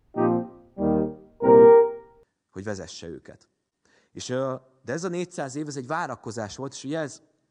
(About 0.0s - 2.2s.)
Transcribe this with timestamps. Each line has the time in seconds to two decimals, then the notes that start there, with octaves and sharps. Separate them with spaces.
0.15 A#2 F3 C4 D#4 G4
0.78 D#2 D#3 G3
1.42 C2 A#2 G3 C4 G4 A#4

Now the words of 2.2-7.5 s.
hogy vezesse őket. És, de ez a 400 év, ez egy várakozás volt, és ugye ez